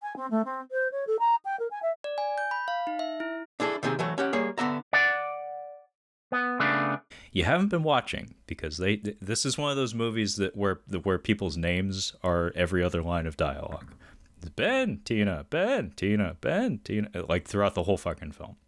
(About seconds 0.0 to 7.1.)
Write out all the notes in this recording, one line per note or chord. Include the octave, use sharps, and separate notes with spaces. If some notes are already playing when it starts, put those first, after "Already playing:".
G#5
C4
A3
C4
C5
C#5
A4
A#5
G5
A#4
G#5
E5
D5
G#5
G6
B5
F5
D#4
E5
E4
D4 E4 G#4 A4
C3 D#3 C4 G#4
E3 F#3 A3
C#4 G4 F#5
G3 A#3 G#4 C#5
D3 B3 E5 A#5
D5 F#5
B3
C#3 A3 B3 D4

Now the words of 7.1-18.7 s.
you haven't been watching because they this is one of those movies that where where people's names are every other line of dialogue. Ben, Tina, Ben, Tina, Ben, Tina, like throughout the whole fucking film.